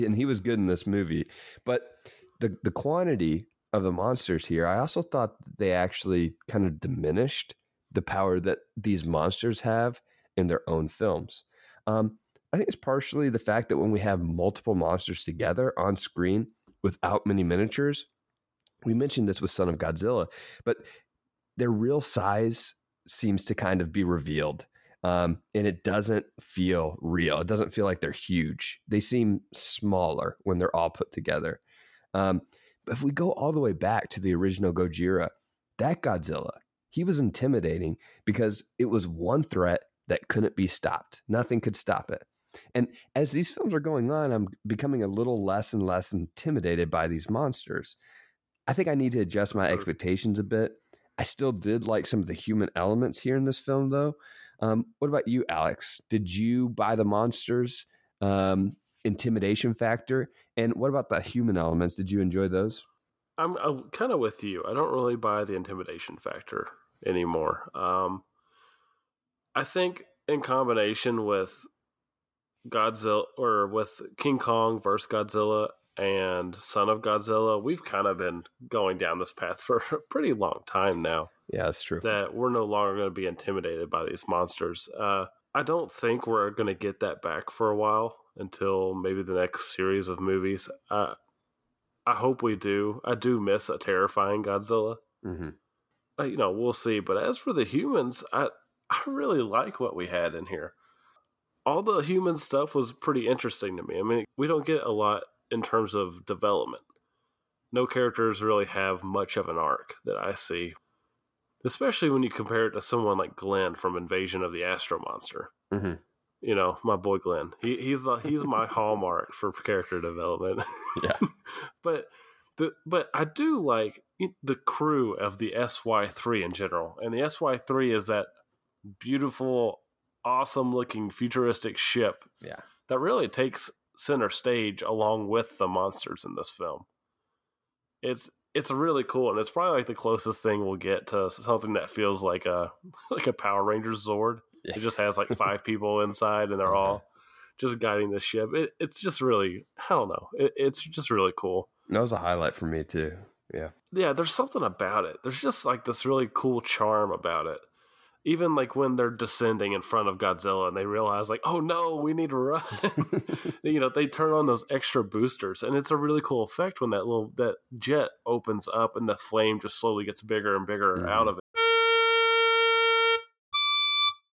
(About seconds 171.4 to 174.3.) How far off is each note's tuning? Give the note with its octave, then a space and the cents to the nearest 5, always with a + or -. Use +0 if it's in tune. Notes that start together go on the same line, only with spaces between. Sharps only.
A#4 -35
D6 -10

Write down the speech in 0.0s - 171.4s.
and he was good in this movie. But the the quantity of the monsters here, I also thought they actually kind of diminished the power that these monsters have in their own films. Um, I think it's partially the fact that when we have multiple monsters together on screen without many miniatures, we mentioned this with Son of Godzilla, but their real size seems to kind of be revealed um, and it doesn't feel real. It doesn't feel like they're huge. They seem smaller when they're all put together. Um, but if we go all the way back to the original Gojira, that Godzilla, he was intimidating because it was one threat that couldn't be stopped. Nothing could stop it. And as these films are going on, I'm becoming a little less and less intimidated by these monsters. I think I need to adjust my expectations a bit. I still did like some of the human elements here in this film, though. Um, what about you, Alex? Did you buy the monsters um, intimidation factor? And what about the human elements? Did you enjoy those? I'm, I'm kind of with you. I don't really buy the intimidation factor anymore. Um, I think in combination with Godzilla or with King Kong versus Godzilla and Son of Godzilla, we've kind of been going down this path for a pretty long time now. Yeah, that's true. that we're no longer going to be intimidated by these monsters. Uh, I don't think we're going to get that back for a while until maybe the next series of movies. Uh, I hope we do. I do miss a terrifying Godzilla. Mm-hmm. Uh, you know, we'll see. But as for the humans, I I really like what we had in here. All the human stuff was pretty interesting to me. I mean, we don't get a lot in terms of development. No characters really have much of an arc that I see, especially when you compare it to someone like Glenn from Invasion of the Astro Monster. Mm-hmm. You know, my boy Glenn. He, he's uh, he's my hallmark for character development. Yeah. but the but I do like the crew of the SY three in general, and the SY three is that beautiful, awesome looking futuristic ship Yeah. that really takes center stage along with the monsters in this film. It's it's really cool, and it's probably like the closest thing we'll get to something that feels like a like a Power Rangers Zord. Yeah. It just has like five people inside, and they're all just guiding the ship. It, it's just really, I don't know, it, it's just really cool. That was a highlight for me too. Yeah. Yeah, there's something about it. There's just like this really cool charm about it. Even like when they're descending in front of Godzilla and they realize like, oh no, we need to run. you know, they turn on those extra boosters and it's a really cool effect when that little that jet opens up and the flame just slowly gets bigger and bigger Mhm. out of